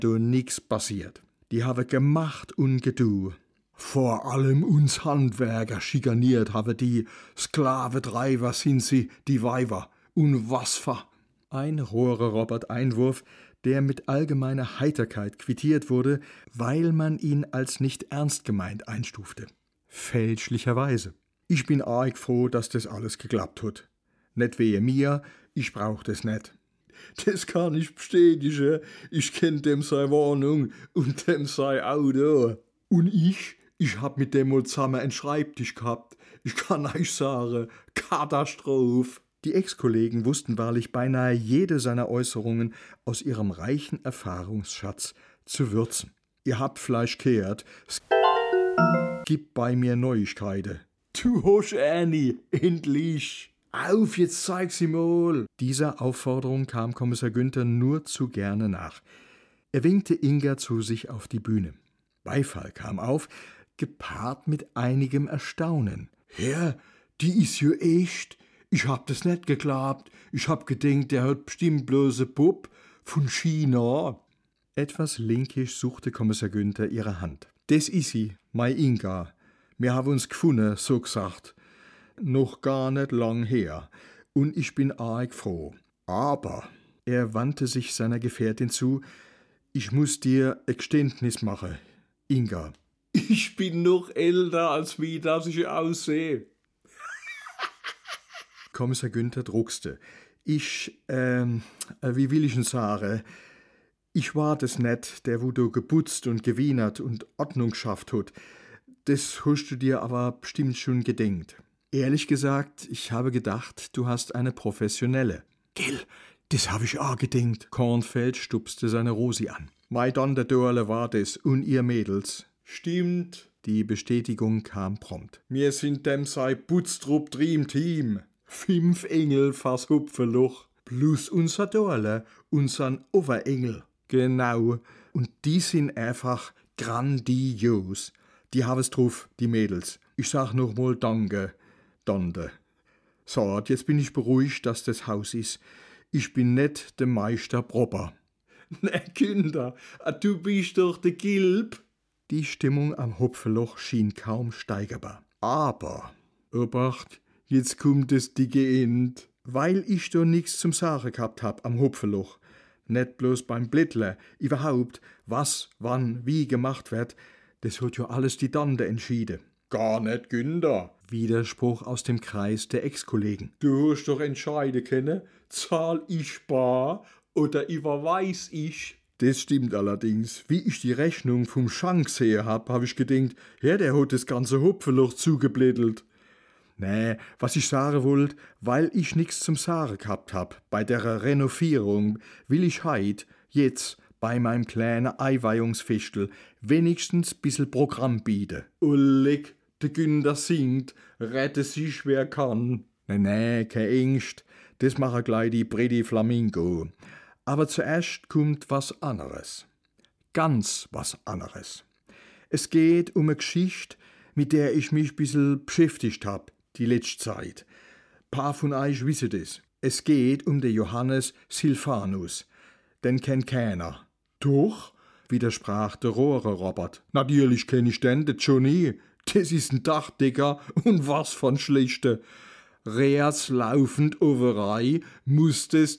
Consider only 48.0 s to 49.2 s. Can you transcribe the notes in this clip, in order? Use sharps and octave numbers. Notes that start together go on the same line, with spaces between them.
G4 A4 B4 E5 G5
F5 F#5 A5 C6
A#4 F5
F#4
E3 F3 A#3 E5 E6 F6
C5